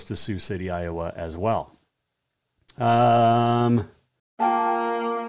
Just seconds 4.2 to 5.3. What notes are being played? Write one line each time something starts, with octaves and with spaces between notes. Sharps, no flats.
A#3 F4 G5 A5